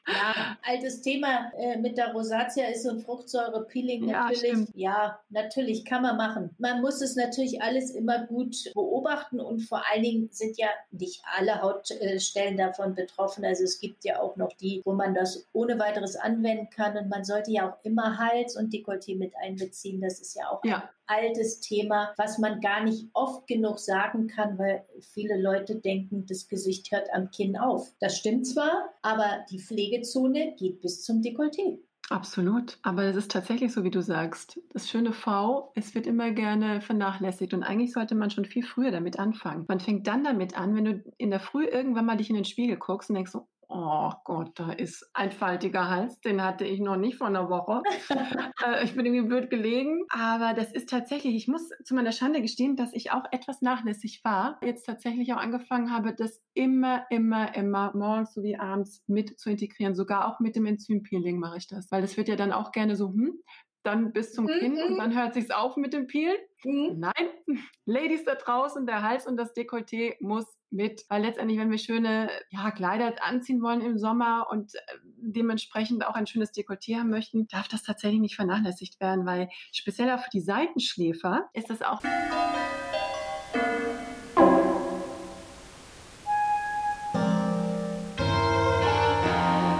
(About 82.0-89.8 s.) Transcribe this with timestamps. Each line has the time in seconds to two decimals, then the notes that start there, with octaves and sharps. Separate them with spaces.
82.04 C4 D4 E4 F5 G5 A#6
82.30 D#5 F5 B5 D#6
82.54 C#5 B5 G6 A6 B6
82.93 C#5 D#5 G5
83.14 C#6
83.54 A3 B3 C4 D4 A#4 F5
84.37 F#3 C4 E4 F4
86.27 G#5
87.14 F3 G#3 C4 A#4 D5
88.19 E2 G2 D#3 C#4 E4 A#4 C5
88.82 D4 F#4 A4 G#5
89.23 F2 D#4 F4 F#4